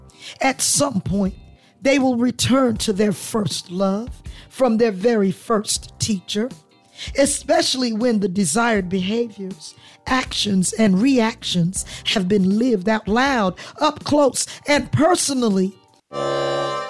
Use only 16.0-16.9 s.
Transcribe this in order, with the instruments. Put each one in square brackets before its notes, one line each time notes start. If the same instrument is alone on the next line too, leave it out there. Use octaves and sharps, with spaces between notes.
[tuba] C#2 [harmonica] C4 D5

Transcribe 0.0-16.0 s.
at some point they will return to their first love from their very first teacher, especially when the desired behaviors actions and reactions have been lived out loud, up close, and personally